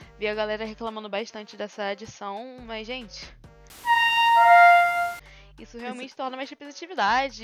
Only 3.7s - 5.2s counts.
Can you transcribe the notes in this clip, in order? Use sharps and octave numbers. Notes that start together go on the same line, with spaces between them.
A#5
F5